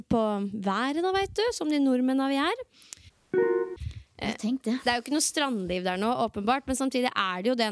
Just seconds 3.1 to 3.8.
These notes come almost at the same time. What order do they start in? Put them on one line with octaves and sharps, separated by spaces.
F#4 A#4 F4